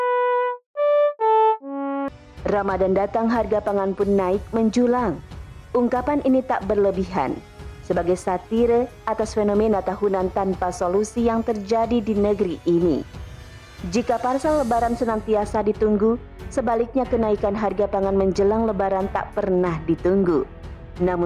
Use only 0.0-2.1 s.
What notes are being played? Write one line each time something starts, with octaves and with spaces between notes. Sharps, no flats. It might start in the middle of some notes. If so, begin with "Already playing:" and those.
Already playing: B4
D5
A4
C#4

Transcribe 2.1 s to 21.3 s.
Ramadan datang harga pangan pun naik menjulang. Ungkapan ini tak berlebihan sebagai satire atas fenomena tahunan tanpa solusi yang terjadi di negeri ini. Jika parsel lebaran senantiasa ditunggu, sebaliknya kenaikan harga pangan menjelang lebaran tak pernah ditunggu, namun